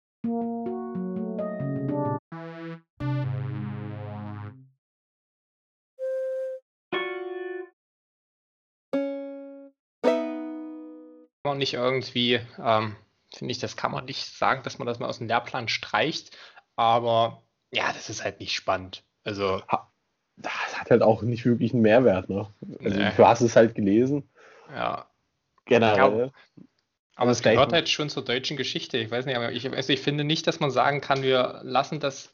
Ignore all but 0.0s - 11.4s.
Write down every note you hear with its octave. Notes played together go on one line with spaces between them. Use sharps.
A#3
A#3
F#4
F#3
A3
D#5
C#3
C3
D4
A#2
E3
C3 D4
G#2
C5
F4 F#4 D5 C#6
C#4
B3 D#4 B4 D#5 E5